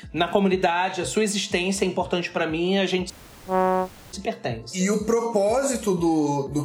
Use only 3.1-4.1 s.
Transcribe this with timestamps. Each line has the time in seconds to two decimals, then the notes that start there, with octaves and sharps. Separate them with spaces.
3.49 F#3